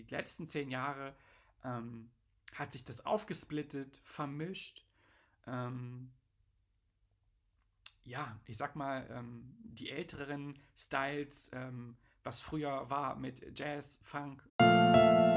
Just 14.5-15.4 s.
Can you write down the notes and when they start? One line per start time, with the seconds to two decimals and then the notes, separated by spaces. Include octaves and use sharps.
14.60 A#2 F3 A3 F5
14.94 A#2 F3 A3 E5